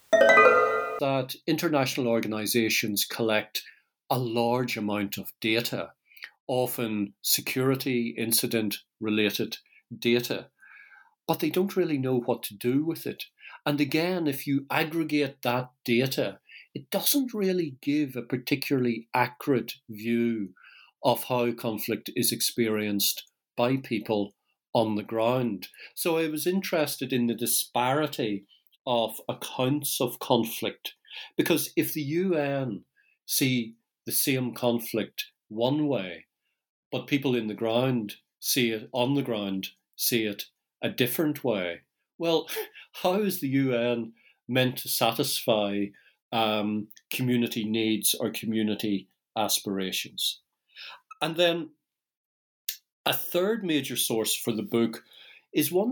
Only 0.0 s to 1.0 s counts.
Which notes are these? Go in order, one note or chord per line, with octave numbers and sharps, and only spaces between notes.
E5
C#5
F5
A4
B4